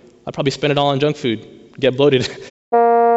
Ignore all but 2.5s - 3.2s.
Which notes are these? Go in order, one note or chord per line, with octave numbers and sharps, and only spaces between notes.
A#3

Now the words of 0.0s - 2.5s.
I'd probably spend it all on junk food, get bloated.